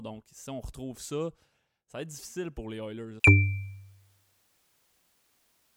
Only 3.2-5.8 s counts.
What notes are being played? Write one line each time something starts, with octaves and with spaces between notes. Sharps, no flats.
G2 D7